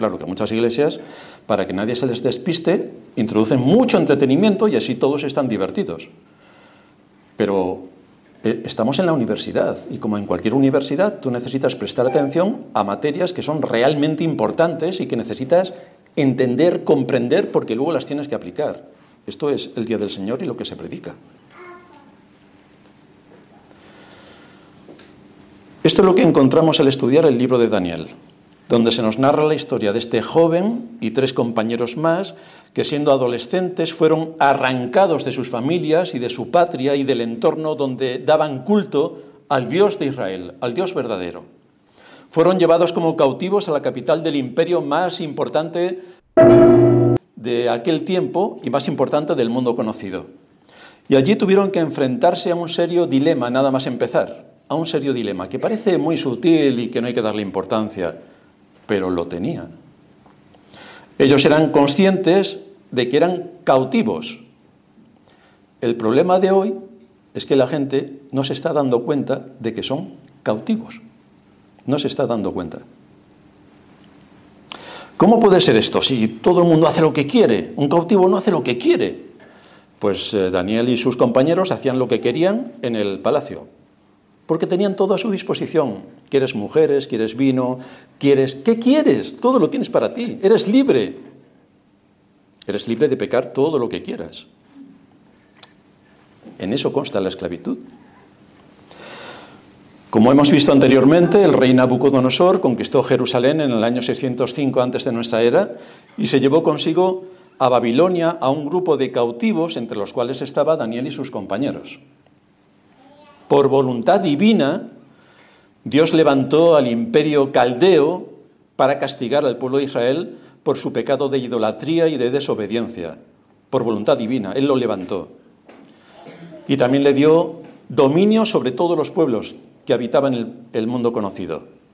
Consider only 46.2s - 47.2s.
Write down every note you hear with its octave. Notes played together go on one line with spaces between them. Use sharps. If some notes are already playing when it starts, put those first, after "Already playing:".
B2 B3 D4 F4 E5